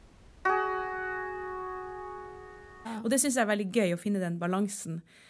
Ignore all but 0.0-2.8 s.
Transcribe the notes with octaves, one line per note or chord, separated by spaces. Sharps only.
F#4 G#4